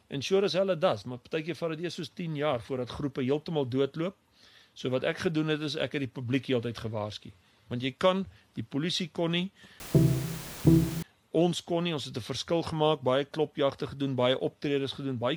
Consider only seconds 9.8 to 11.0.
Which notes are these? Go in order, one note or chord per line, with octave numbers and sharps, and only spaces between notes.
D2 C3 E3
D2 C3 E3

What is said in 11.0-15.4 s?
ons kon nie ons het 'n verskil gemaak, baie klopjagte gedoen, baie optredes gedoen, baie